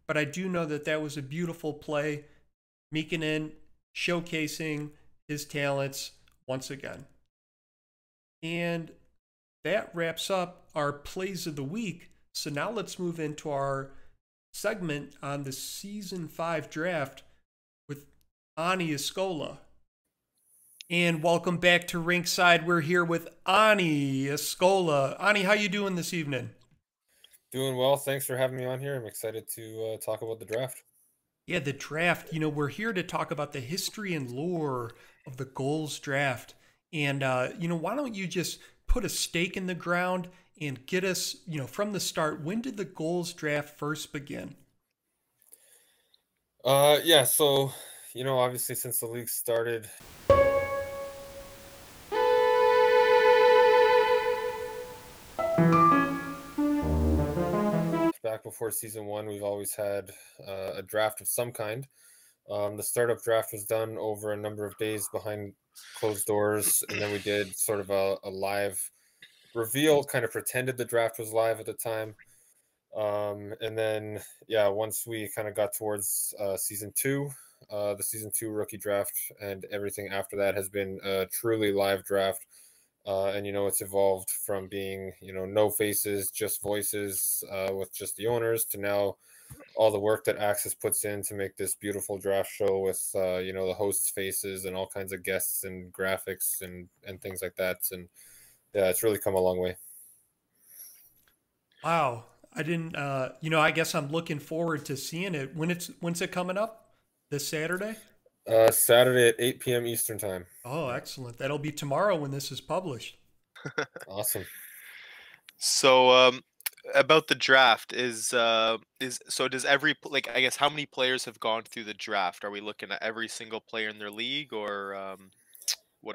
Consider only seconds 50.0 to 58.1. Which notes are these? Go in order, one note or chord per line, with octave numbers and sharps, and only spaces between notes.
C#5
A4 B4
E5
E3
D6
C#4
D4
D#2
D3
F3
G#3
E3
E4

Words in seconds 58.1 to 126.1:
back before season one, we've always had uh, a draft of some kind. Um, the startup draft was done over a number of days behind closed doors, and then we did sort of a, a live reveal, kind of pretended the draft was live at the time. Um, and then, yeah, once we kind of got towards uh, season two, uh, the season two rookie draft, and everything after that has been a truly live draft. Uh, and you know, it's evolved from being you know no faces, just voices uh, with just the owners to now all the work that Axis puts in to make this beautiful draft show with uh, you know the hosts' faces and all kinds of guests and graphics and and things like that. And yeah, it's really come a long way. Wow, I didn't. Uh, you know, I guess I'm looking forward to seeing it. When it's when's it coming up? This Saturday. Uh, Saturday at 8 p.m. Eastern time. Oh, excellent! That'll be tomorrow when this is published. awesome. So, um, about the draft is uh is so does every like I guess how many players have gone through the draft? Are we looking at every single player in their league, or um, what